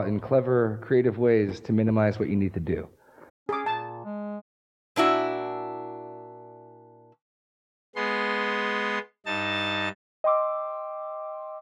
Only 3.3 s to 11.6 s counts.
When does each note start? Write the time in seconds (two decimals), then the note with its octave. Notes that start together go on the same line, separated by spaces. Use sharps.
3.49 C#4 G#4 D6
3.66 A#2 A5
4.04 G#3
4.96 A#2 D4 E4 F#4
7.95 G#3 B3 C6
9.26 G2 D#4 A5 A6
10.24 D#5 G5 C6 D6 E6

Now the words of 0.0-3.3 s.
in clever, creative ways to minimize what you need to do.